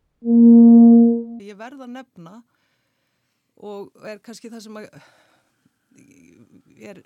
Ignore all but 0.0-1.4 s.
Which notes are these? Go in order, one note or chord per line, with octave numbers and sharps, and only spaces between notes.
A#3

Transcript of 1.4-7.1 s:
að ég verða að nefna og er kannski það sem að er